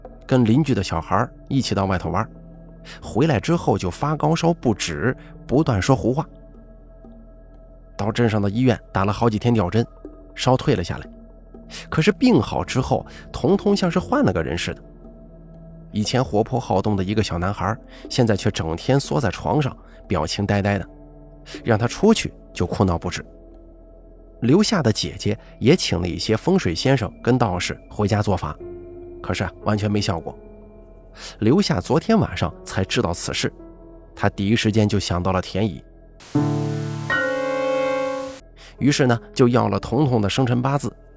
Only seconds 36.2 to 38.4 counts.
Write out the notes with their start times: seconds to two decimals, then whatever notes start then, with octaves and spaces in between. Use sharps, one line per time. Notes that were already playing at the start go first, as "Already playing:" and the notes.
36.35 A2 D3
37.10 D3 C#4 C5 F6 F#6 A#6